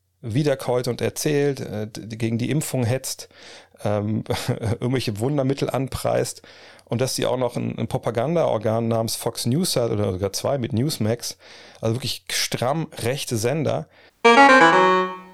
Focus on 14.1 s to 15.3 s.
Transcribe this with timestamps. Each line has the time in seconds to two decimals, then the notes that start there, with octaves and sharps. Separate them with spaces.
14.25 A#3
14.37 C#4
14.49 C4
14.61 E3
14.72 F#3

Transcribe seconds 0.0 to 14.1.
wiederkäut und erzählt, äh, gegen die Impfung hetzt, ähm, irgendwelche Wundermittel anpreist und dass sie auch noch ein, ein Propagandaorgan namens Fox News hat oder sogar zwei mit Newsmax, also wirklich stramm rechte Sender,